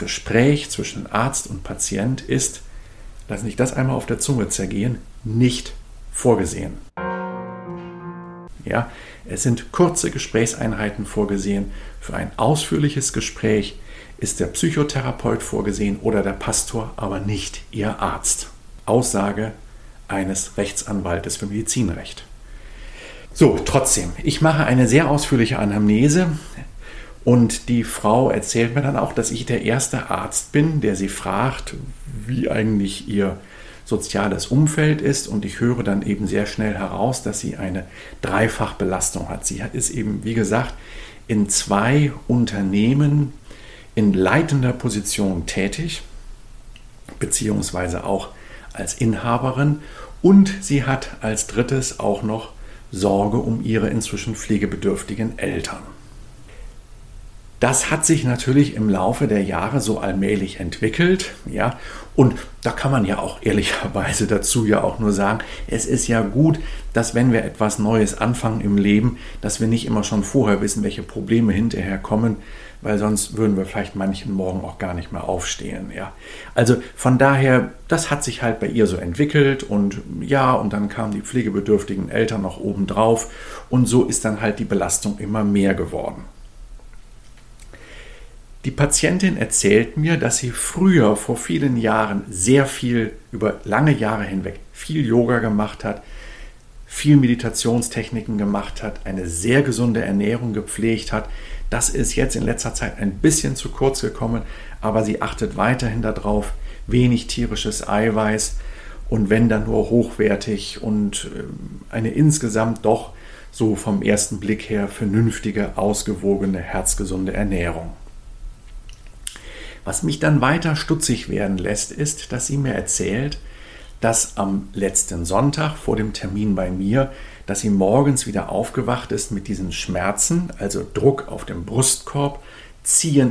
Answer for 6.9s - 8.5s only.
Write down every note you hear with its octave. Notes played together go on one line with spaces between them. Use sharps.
F#3 A#4 C5
A#2
F3
F3